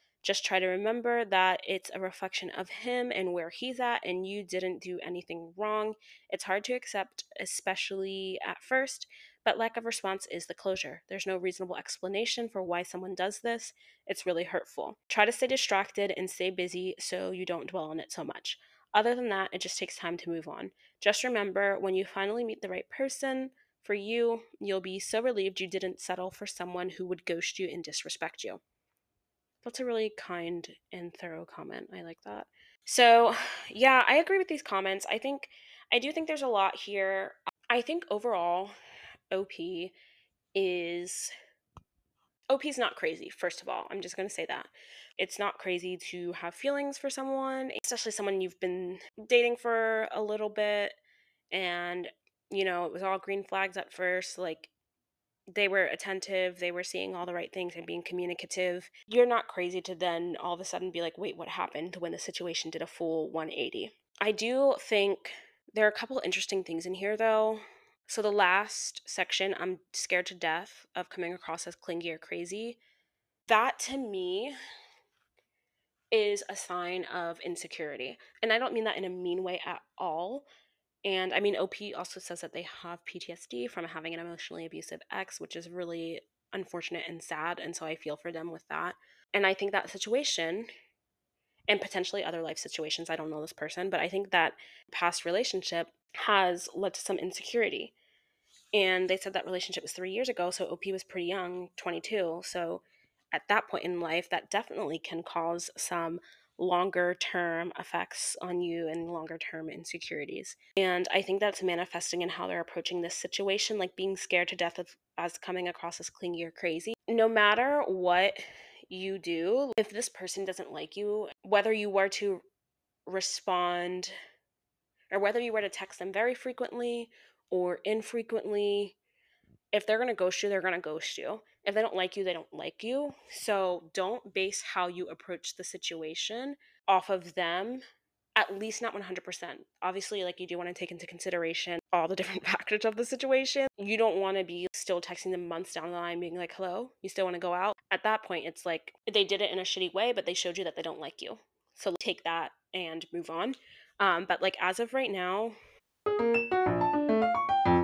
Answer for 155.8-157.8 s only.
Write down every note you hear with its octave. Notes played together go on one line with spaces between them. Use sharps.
G#4
A#3
E7
F#4
A#1
A5
D4
A3
F5
C#6
G5
F2